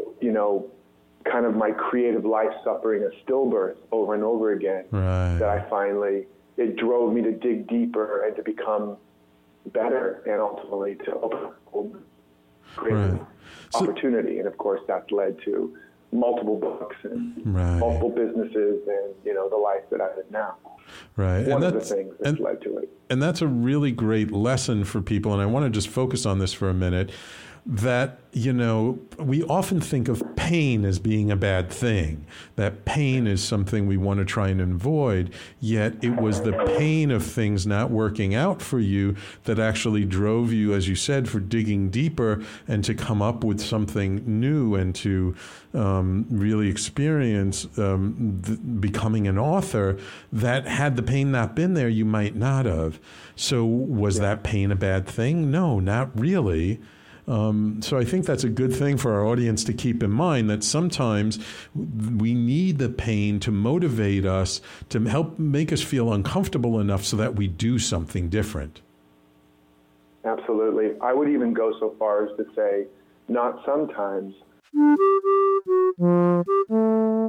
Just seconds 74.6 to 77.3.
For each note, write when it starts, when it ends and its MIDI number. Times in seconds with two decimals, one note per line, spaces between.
74.75 74.95 62
74.98 75.18 67
75.23 75.58 67
75.67 75.90 66
75.99 76.41 53
76.47 76.61 67
76.70 77.27 57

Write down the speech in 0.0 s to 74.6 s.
you know, kind of my creative life suffering a stillbirth over and over again right. that I finally, it drove me to dig deeper and to become better and ultimately to open greater right. so, opportunity. And of course, that's led to multiple books and right. multiple businesses and, you know, the life that I live now. Right. One and of the things that's and, led to it. And that's a really great lesson for people. And I want to just focus on this for a minute that, you know, we often think of pain as being a bad thing, that pain is something we want to try and avoid, yet it was the pain of things not working out for you that actually drove you, as you said, for digging deeper and to come up with something new and to um, really experience um, th- becoming an author that had the pain not been there, you might not have. So, was yeah. that pain a bad thing? No, not really. Um, so I think that's a good thing for our audience to keep in mind that sometimes we need the pain to motivate us to help make us feel uncomfortable enough so that we do something different. Absolutely. I would even go so far as to say, not sometimes,